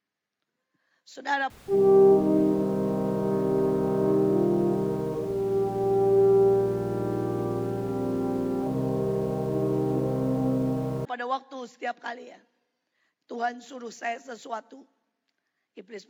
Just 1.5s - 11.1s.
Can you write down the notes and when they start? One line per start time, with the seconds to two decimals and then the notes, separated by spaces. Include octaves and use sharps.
1.68 C2 C3 D#3 G3 G4
2.11 D#4
2.55 C4
3.86 D#4
4.29 F4
4.72 A#4
5.15 A#1 A#2 G3 G4
6.90 D#4
7.32 C4
7.76 C4
8.62 C2 C3 D#3 G3
9.49 D#4
9.93 C4
10.36 C4